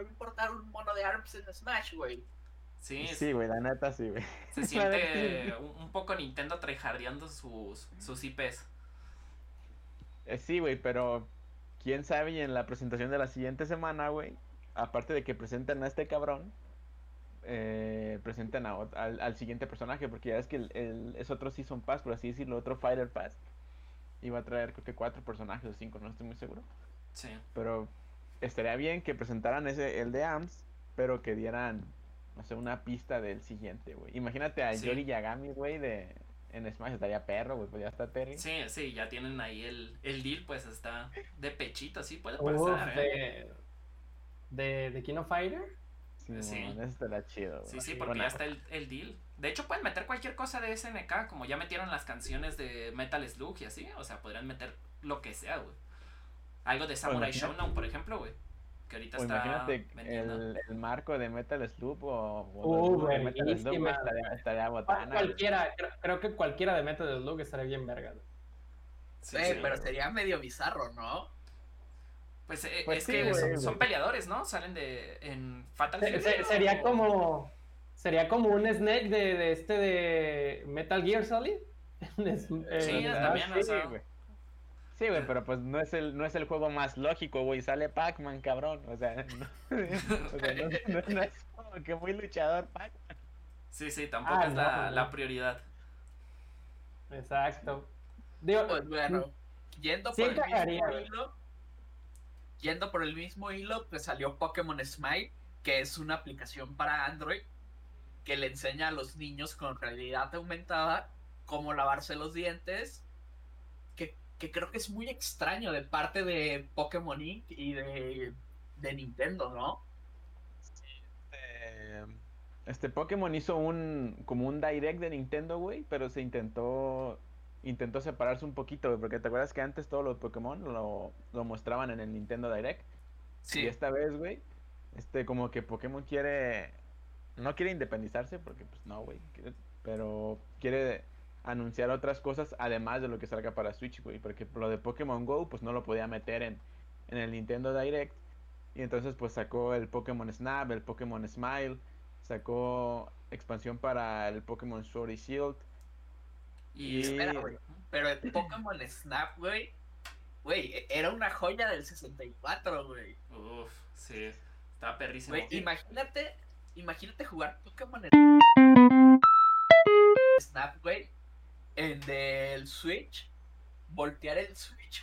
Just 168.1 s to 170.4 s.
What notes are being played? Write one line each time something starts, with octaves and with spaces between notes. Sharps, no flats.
D4
A#5
C4
B3
C4
E6
E5
G#4
C5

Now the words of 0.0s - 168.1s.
a importar un mono de ARMS en Smash, güey. Sí, sí, güey, la neta sí, güey. Se siente un poco Nintendo tryhardeando sus, sus IPs. Eh, sí, güey, pero quién sabe y en la presentación de la siguiente semana, güey, aparte de que presenten a este cabrón, eh, presenten a, al, siguiente personaje, porque ya es que el, es otro Season Pass, por así decirlo, otro Fighter Pass. Iba a traer creo que cuatro personajes o cinco, no estoy muy seguro. Sí. Pero estaría bien que presentaran ese, el de ARMS, pero que dieran, no sé, una pista del siguiente, güey. Imagínate a Yori Yagami, güey, de, en Smash estaría perro, güey, pues ya está Terry. Sí, sí, ya tienen ahí el, el deal, pues está de pechito, sí, puede pasar. ¿eh? de, de, King Fighter. Sí, sí. eso estaría chido. Sí, sí, porque ya está el, el, deal. De hecho, pueden meter cualquier cosa de SNK, como ya metieron las canciones de Metal Slug y así, o sea, podrían meter lo que sea, güey. Algo de Samurai Showdown, por ejemplo, güey. Que ahorita está imagínate el, el, marco de Metal Slug o, uh, Metal Slug estaría, estaría botana. Cualquiera, creo, que cualquiera de Metal Slug estaría bien verga. Sí, pero sería medio bizarro, ¿no? Pues, eh, pues es que son, peleadores, ¿no? Salen de en Fatal Sería como sería como un Snake de, de este de Metal Gear Solid. sí, también, o sea, Sí, güey, pero pues no es el, no es el juego más lógico, güey. Sale Pac-Man, cabrón. O sea, no, no, es como que muy luchador Pac-Man. Sí, sí, tampoco ah, es la, la, prioridad. Exacto. Digo, pues bueno, yendo por el mismo hilo, yendo por el mismo hilo, pues salió Pokémon Smile, que es una aplicación para Android que le enseña a los niños con realidad aumentada cómo lavarse los dientes que creo que es muy extraño de parte de Pokémon Inc. y de, Nintendo, ¿no? Este Pokémon hizo un como un direct de Nintendo, güey, pero se intentó intentó separarse un poquito, porque te acuerdas que antes todos los Pokémon lo, lo mostraban en el Nintendo Direct. Sí. Y esta vez, güey, este como que Pokémon quiere no quiere independizarse porque pues no, güey, pero quiere anunciar otras cosas además de lo que salga para Switch, güey, porque lo de Pokémon Go pues no lo podía meter en en el Nintendo Direct y entonces pues sacó el Pokémon Snap, el Pokémon Smile, sacó expansión para el Pokémon Sword y Shield. Y, espera, güey. Pero el Pokémon Snap, güey. Güey, era una joya del 64, güey. Uf, sí. Estaba perrísimo. Güey, imagínate, imagínate jugar Pokémon